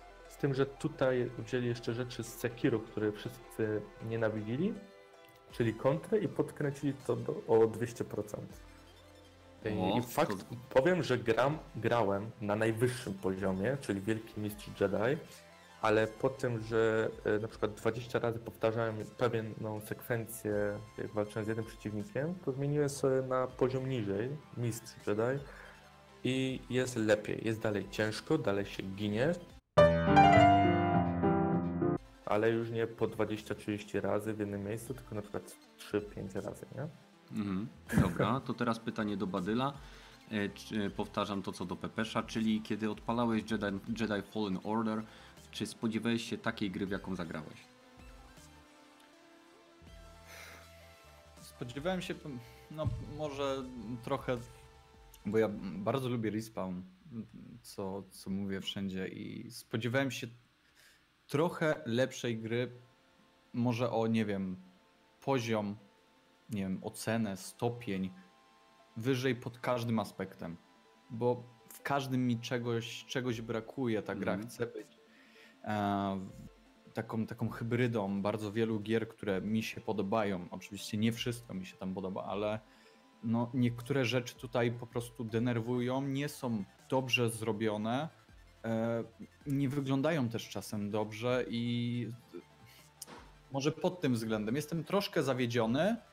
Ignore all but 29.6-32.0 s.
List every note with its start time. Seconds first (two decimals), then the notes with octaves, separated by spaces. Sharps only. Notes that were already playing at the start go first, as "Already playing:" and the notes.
29.77 E2 D5
30.07 D3 G3
30.16 G5
30.23 F5
30.32 E5
30.36 G2 F5
30.65 F3
30.94 F2
31.23 E3 G3
31.52 F2
31.81 D3 F3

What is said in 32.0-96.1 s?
ale już nie po 20-30 razy w jednym miejscu, tylko na przykład 3-5 razy, nie? Mhm. Dobra, to teraz pytanie do Badyla. E, czy- Powtarzam to co do Pepesza, czyli kiedy odpalałeś Jedi, Jedi Fallen Order, czy spodziewałeś się takiej gry, w jaką zagrałeś? Spodziewałem się, no może trochę, bo ja bardzo lubię respawn, co, co mówię wszędzie i spodziewałem się trochę lepszej gry, może o, nie wiem, poziom, nie wiem, ocenę, stopień, wyżej pod każdym aspektem, bo w każdym mi czegoś, czegoś brakuje, ta gra Mhm. chce być e, taką, taką hybrydą bardzo wielu gier, które mi się podobają. Oczywiście nie wszystko mi się tam podoba, ale no, niektóre rzeczy tutaj po prostu denerwują, nie są dobrze zrobione, e, nie wyglądają też czasem dobrze i może pod tym względem jestem troszkę zawiedziony.